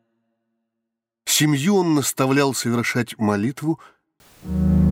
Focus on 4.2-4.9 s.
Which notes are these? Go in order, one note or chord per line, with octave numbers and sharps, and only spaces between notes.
D#2 D#3 F#3